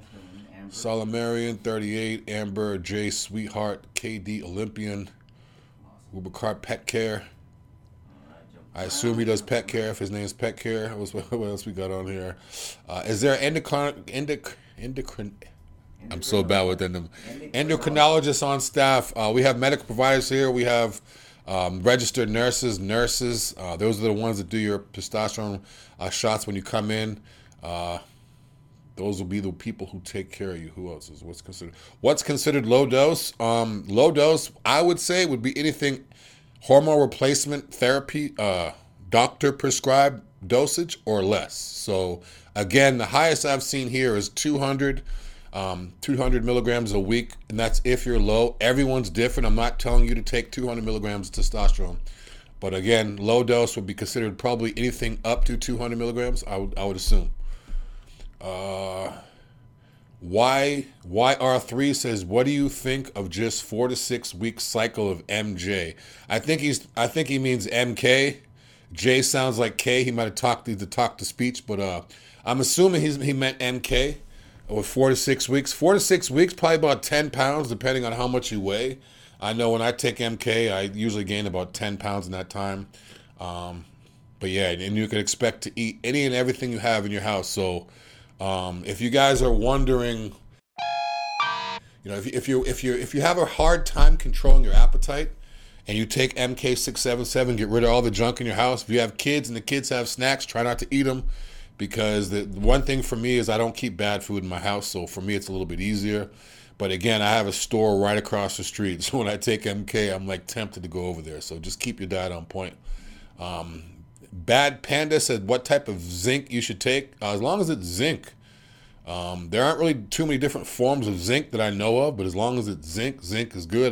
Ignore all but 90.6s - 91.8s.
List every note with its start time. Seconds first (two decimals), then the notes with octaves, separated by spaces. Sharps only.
90.79 F5 G5 G#5
91.40 A#4 E5 B5 D6 G6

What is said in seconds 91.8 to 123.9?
you know, if, if you if you if you have a hard time controlling your appetite, and you take MK677, get rid of all the junk in your house. If you have kids and the kids have snacks, try not to eat them because the one thing for me is I don't keep bad food in my house. So for me, it's a little bit easier. But again, I have a store right across the street. So when I take MK, I'm like tempted to go over there. So just keep your diet on point. Um, Bad Panda said what type of zinc you should take. Uh, as long as it's zinc. Um, there aren't really too many different forms of zinc that I know of, but as long as it's zinc, zinc is good.